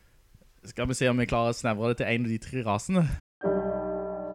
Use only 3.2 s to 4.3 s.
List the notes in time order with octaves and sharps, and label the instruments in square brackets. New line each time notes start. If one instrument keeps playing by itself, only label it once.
[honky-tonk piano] B1 G3 D4 G6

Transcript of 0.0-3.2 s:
Skal vi se om vi klarer å snevre det til en av de tre rasene?